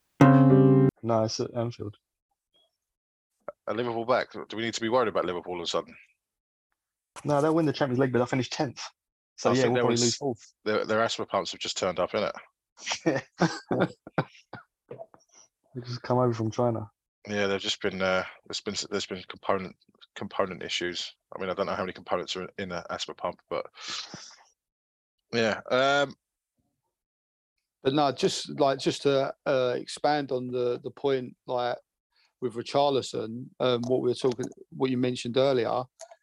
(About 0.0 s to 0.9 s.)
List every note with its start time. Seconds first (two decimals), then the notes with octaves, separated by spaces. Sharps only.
0.21 C#3 C4
0.50 G3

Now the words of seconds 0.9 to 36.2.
No, it's at Anfield. A Liverpool back. Do we need to be worried about Liverpool all of a sudden? No, they'll win the Champions League, but they'll finish 10th. So I yeah, think we'll probably was- lose fourth. Their, their asthma pumps have just turned up, innit? Yeah. They just come over from China. Yeah, they've just been. Uh, there's been there's been component component issues. I mean, I don't know how many components are in, an asthma pump, but yeah. Um, But no, just like just to uh, expand on the the point, like with Richarlison, um, what we were talking, what you mentioned earlier.